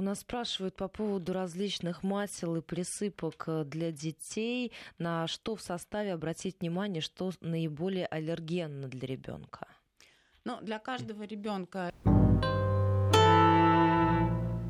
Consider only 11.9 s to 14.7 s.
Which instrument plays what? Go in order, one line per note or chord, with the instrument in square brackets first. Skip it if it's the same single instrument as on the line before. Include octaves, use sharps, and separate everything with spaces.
[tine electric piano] A1 G2 D4 [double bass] B2 D#3
[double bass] G2 [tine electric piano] C5
[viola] E3 E4 [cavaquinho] A4
[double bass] A#1